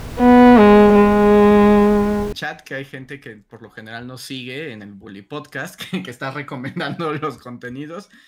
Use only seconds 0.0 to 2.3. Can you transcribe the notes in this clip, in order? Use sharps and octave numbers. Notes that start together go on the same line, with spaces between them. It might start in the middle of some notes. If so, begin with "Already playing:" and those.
B3
G#3
G#3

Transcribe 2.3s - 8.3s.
chat que hay gente que por lo general nos sigue en el Bully Podcast, que, está recomendando los contenidos